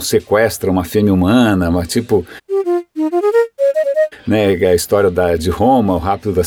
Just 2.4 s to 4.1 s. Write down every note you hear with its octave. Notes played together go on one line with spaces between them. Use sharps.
G4
F4
D#4
F4
G#4
A#4
C#5
D#5
C#5
D#5